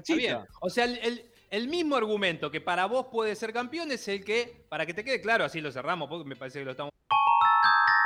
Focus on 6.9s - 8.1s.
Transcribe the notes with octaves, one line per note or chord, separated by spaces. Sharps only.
G#5 A5 C#6
A#5
E6 A6
D#6 G6 G#6
A6 A#6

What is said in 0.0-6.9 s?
rachita. O sea, el, el- el mismo argumento que para vos puede ser campeón es el que, para que te quede claro, así lo cerramos, porque me parece que lo estamos